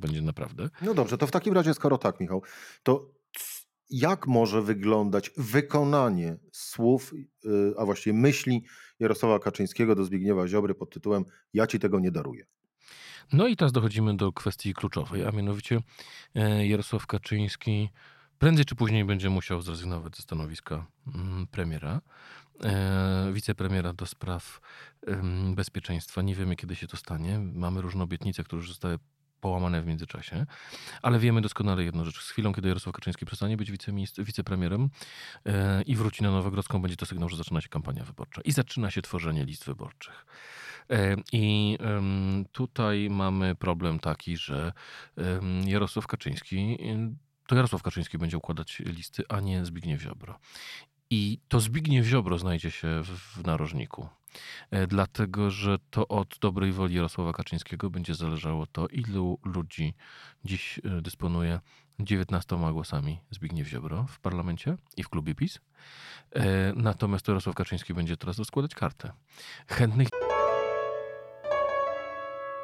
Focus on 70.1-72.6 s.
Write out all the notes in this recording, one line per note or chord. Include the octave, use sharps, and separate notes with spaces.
B4
A4
C#5
D5
E5
D5
C#5
C#5
E5